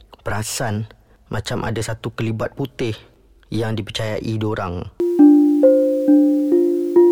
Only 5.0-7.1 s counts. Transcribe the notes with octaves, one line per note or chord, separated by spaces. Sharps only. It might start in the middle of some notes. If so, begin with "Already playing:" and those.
Already playing: F4
D4
C5
D4
F4
F4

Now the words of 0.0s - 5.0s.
Perasan macam ada satu kelibat putih yang dipercayai orang